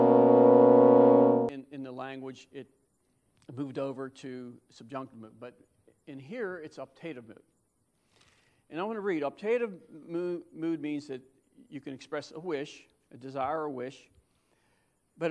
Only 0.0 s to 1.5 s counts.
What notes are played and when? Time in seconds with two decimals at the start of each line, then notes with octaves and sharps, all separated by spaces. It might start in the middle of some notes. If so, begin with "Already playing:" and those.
Already playing: B2 A#3 C#4
0.11 B4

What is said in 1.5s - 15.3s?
in, in the language it moved over to subjunctive mood. But in here, it's optative mood. And I want to read optative mood, means that you can express a wish, a desire or wish, but